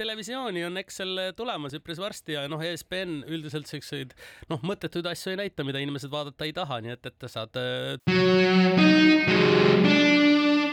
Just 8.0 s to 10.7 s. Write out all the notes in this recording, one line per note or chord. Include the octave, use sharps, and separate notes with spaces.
F#3
D#4
F#3 G#3
D4